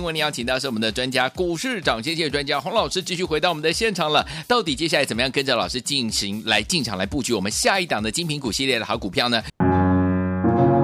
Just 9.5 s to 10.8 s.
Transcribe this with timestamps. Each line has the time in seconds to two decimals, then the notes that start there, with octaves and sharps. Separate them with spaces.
9.60 F#2
10.44 A#2
10.58 C#3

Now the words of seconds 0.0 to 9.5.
为您邀请到是我们的专家，股市涨先机专家洪老师，继续回到我们的现场了。到底接下来怎么样跟着老师进行。来进场来布局我们下一档的精品股系列的好股票呢？